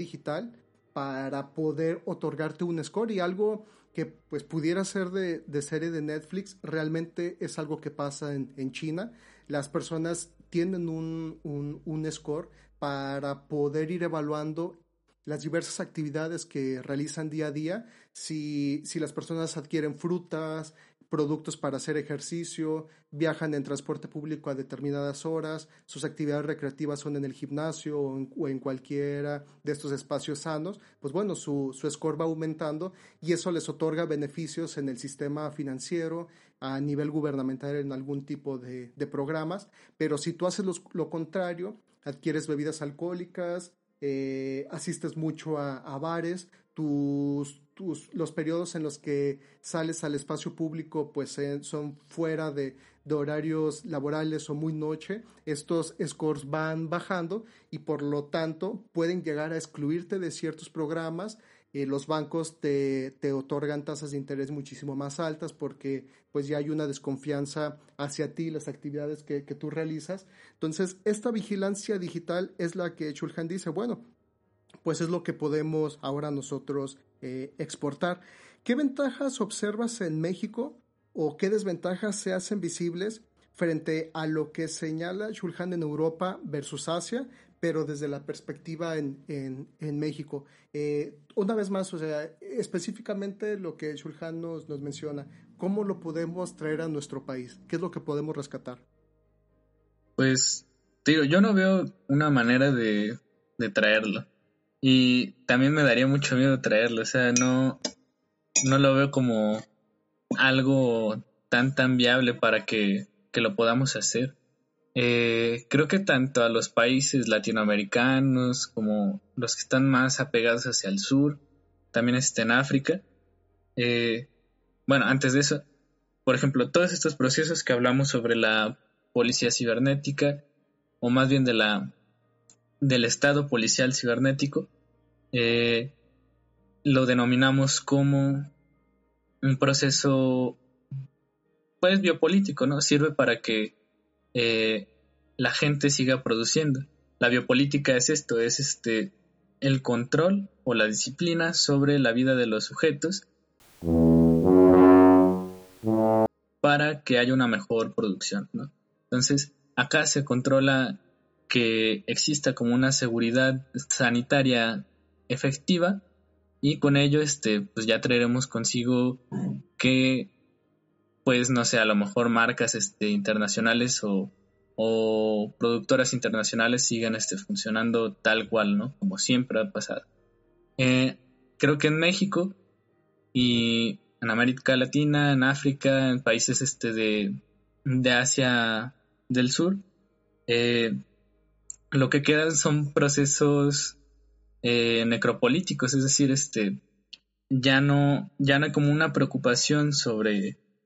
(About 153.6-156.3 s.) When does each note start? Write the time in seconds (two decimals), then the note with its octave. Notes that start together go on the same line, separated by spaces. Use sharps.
153.84 E2
154.41 F#2
154.69 F#2
155.84 A2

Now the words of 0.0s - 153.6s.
digital para poder otorgarte un score y algo que pues pudiera ser de, serie de Netflix, realmente es algo que pasa en, en China. Las personas tienen un, un score para poder ir evaluando las diversas actividades que realizan día a día, si, si las personas adquieren frutas, productos para hacer ejercicio, viajan en transporte público a determinadas horas, sus actividades recreativas son en el gimnasio o en, cualquiera de estos espacios sanos, pues bueno, su, su score va aumentando y eso les otorga beneficios en el sistema financiero, a nivel gubernamental en algún tipo de, de programas, pero si tú haces lo contrario, adquieres bebidas alcohólicas, eh, asistes mucho a, a bares, tus, los periodos en los que sales al espacio público pues eh, son fuera de, de, horarios laborales o muy noche, estos scores van bajando y por lo tanto pueden llegar a excluirte de ciertos programas. Eh, los bancos te, te, otorgan tasas de interés muchísimo más altas porque pues ya hay una desconfianza hacia ti, las actividades que, que tú realizas. Entonces, esta vigilancia digital es la que Chulhan dice, bueno, pues es lo que podemos ahora nosotros eh, exportar. ¿Qué ventajas observas en México o qué desventajas se hacen visibles frente a lo que señala Shulhan en Europa versus Asia, pero desde la perspectiva en, en, México? Eh, una vez más, o sea, específicamente lo que Shulhan nos, nos menciona, ¿cómo lo podemos traer a nuestro país? ¿Qué es lo que podemos rescatar? Pues, digo, yo no veo una manera de, de traerlo. Y también me daría mucho miedo traerlo, o sea, no, no lo veo como algo tan tan viable para que, que lo podamos hacer. Eh, creo que tanto a los países latinoamericanos como los que están más apegados hacia el sur, también está en África. Eh, bueno, antes de eso, por ejemplo, todos estos procesos que hablamos sobre la policía cibernética, o más bien de la del Estado policial cibernético, eh, lo denominamos como un proceso pues biopolítico, ¿no? Sirve para que eh, la gente siga produciendo. La biopolítica es esto, es este el control o la disciplina sobre la vida de los sujetos